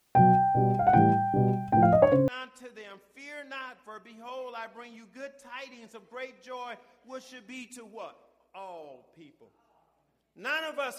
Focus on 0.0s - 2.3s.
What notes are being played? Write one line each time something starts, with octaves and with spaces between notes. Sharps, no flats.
B2 F#3 G5
B2 G3
F5
F#5
A2 E3 G3 G5
B2 G3
A2 F3 G5
F5
D#5
C#5
C#3 C5